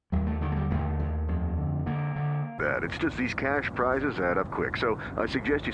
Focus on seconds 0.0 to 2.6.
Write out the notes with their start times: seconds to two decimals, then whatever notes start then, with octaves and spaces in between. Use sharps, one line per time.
0.12 D#2 G3
0.27 A3
0.41 D3 D#3
0.52 A3
0.56 G3
0.70 D#2 A3
1.00 D#2
1.28 F2
1.57 D3
1.86 D3 A#3
2.16 D3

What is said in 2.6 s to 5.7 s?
that. It's just these cash prizes add up quick. So I suggest you